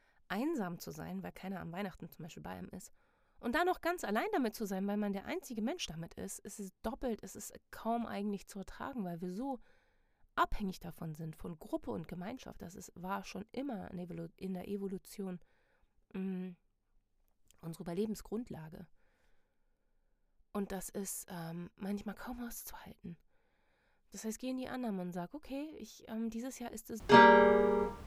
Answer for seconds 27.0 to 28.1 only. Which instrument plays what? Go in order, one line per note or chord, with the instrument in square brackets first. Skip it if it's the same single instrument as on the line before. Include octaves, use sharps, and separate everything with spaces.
[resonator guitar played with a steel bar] G3 A#3 G#4